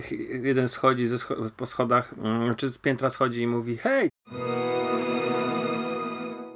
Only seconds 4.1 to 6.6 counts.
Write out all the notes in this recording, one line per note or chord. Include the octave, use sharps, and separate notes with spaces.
B2 E3 A#3 B3 D#6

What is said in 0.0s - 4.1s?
e, jeden schodzi ze scho- po schodach, mm, czy z piętra schodzi i mówi, hej,